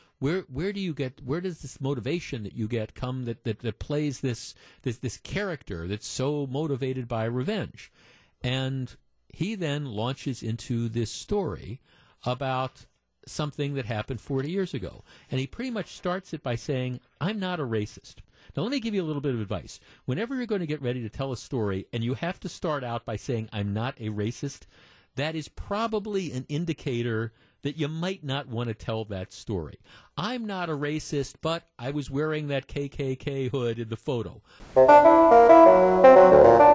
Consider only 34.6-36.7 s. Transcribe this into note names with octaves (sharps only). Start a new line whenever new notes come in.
C3
D4
E4
A#3
E4
F#3
C4
F#3
D2
A#2
D4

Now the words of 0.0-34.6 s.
where, where do you get, where does this motivation that you get come that, that, that plays this, this, this character that's so motivated by revenge? And he then launches into this story about something that happened 40 years ago. And he pretty much starts it by saying, I'm not a racist. Now, let me give you a little bit of advice. Whenever you're going to get ready to tell a story and you have to start out by saying, I'm not a racist, that is probably an indicator that you might not want to tell that story. I'm not a racist, but I was wearing that KKK hood in the photo.